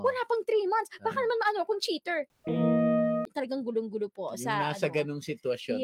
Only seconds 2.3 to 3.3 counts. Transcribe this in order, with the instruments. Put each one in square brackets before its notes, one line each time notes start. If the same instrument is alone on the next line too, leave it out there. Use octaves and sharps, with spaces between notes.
[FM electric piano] E3 A#3 [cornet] D#5